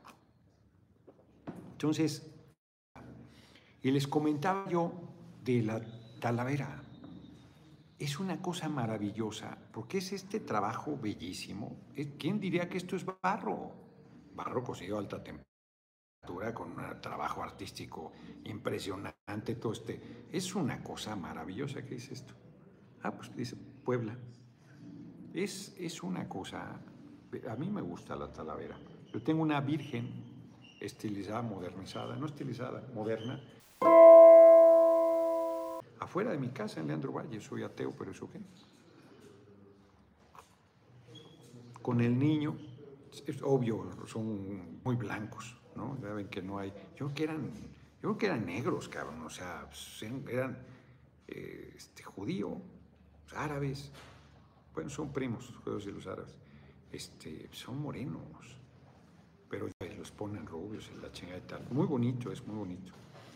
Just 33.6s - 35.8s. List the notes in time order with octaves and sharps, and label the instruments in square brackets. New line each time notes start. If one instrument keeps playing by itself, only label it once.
[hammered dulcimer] E4 C5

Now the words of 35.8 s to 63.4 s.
afuera de mi casa en Leandro Valle. Soy ateo, pero eso qué. Con el niño, es obvio, son muy blancos, ¿no? Saben que no hay. Yo creo que eran, yo creo que eran negros, cabrón, o sea, pues, eran eh, este, judíos, árabes. Bueno, son primos, los judíos y los árabes este, son morenos, pero los ponen rubios en la chingada y tal. Muy bonito, es muy bonito.